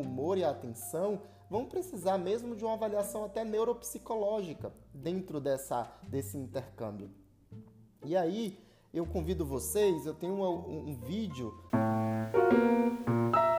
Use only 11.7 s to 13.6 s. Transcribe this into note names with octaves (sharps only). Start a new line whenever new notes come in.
A2
F4 F#4 A#4
A#3 B3
A#2
E5 A#5 E6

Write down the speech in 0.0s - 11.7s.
o humor e a atenção vão precisar mesmo de uma avaliação até neuropsicológica dentro dessa, desse intercâmbio. E aí, eu convido vocês, eu tenho um, um vídeo